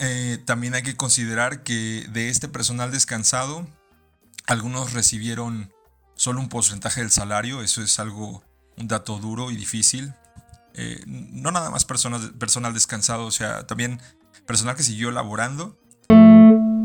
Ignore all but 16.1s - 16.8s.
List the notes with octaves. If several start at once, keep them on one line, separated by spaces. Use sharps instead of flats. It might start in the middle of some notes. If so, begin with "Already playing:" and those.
Already playing: G#2 F3 A3